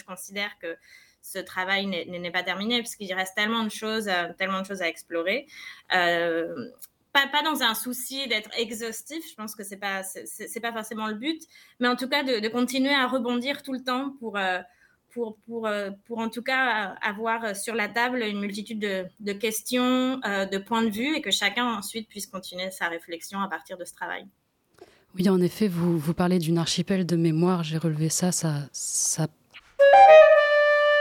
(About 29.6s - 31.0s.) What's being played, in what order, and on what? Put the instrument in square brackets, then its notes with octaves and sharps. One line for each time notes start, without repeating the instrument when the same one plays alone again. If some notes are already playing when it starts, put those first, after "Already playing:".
[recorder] C#5
G5
D#5
D5
D#5
D5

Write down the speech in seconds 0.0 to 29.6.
je considère que ce travail n'est pas terminé puisqu'il reste tellement de choses, euh, tellement de choses à explorer. Euh, pas, pas dans un souci d'être exhaustif, je pense que c'est pas c'est pas forcément le but, mais en tout cas de, continuer à rebondir tout le temps pour euh, pour pour euh, pour en tout cas avoir sur la table une multitude de, de questions, euh, de points de vue et que chacun ensuite puisse continuer sa réflexion à partir de ce travail. Oui, en effet, vous, vous parlez d'une archipel de mémoire, j'ai relevé ça, ça, ça